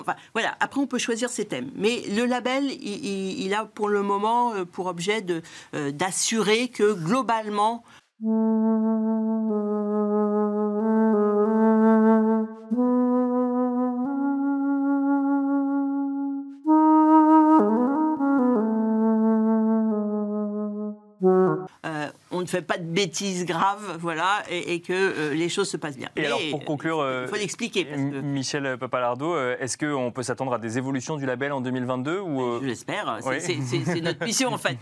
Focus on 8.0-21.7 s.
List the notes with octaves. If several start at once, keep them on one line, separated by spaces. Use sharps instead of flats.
A3
G#3
A3
G#3
A3
A3
B3
C#4
D#4
G#3
A3
B3
C#4
D#4
C#4
B3
G#3
A3
G#3
F#3
D#3